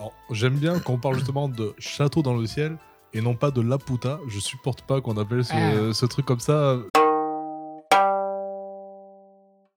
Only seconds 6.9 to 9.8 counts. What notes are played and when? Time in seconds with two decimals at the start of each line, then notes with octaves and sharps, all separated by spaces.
6.95 D#3
7.91 G3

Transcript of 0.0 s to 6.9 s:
J'aime bien qu'on parle justement de château dans le ciel et non pas de la puta. Je supporte pas qu'on appelle ce, Ah. ce truc comme ça.